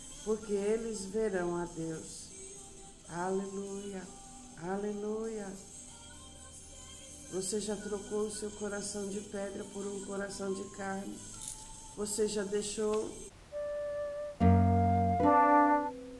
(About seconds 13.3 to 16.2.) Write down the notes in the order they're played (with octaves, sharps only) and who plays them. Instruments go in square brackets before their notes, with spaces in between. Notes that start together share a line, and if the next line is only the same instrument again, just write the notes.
[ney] D5
[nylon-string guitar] F#2 A#3 [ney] F5
[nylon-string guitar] C4 B4 [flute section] D4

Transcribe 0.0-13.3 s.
porque eles verão a Deus. Aleluia, aleluia. Você já trocou o seu coração de pedra por um coração de carne. Você já deixou